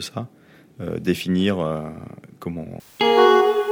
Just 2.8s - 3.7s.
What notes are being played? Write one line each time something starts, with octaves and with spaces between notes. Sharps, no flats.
A#3 G#4
F#4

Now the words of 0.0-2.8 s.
ça, définir comment